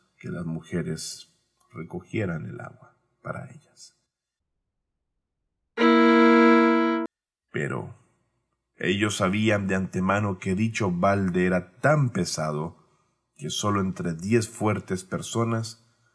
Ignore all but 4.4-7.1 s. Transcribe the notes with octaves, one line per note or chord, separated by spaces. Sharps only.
A#3 E4